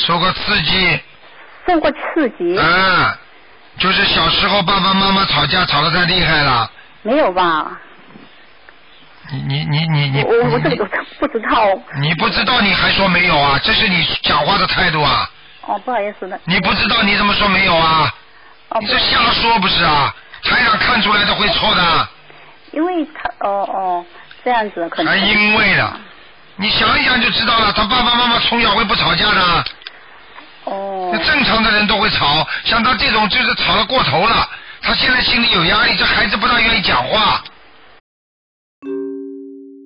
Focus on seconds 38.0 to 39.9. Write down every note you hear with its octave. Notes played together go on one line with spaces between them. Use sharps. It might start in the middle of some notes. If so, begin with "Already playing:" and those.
C#4 G4